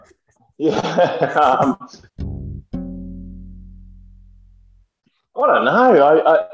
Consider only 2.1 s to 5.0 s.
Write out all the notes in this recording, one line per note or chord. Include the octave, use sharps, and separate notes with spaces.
F#1 C#2 G2
F1 F#3 C4